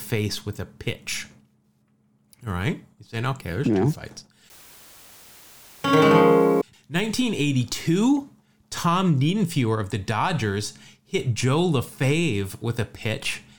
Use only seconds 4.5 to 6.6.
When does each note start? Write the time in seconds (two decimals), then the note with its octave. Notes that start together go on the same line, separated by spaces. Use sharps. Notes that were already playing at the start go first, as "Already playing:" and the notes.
5.84 C#4
5.93 D#3
6.02 G#3
6.11 F3